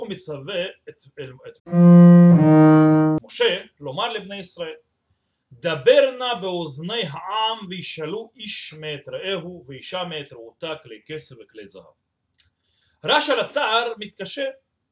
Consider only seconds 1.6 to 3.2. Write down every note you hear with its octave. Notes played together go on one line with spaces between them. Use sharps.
F3
D#3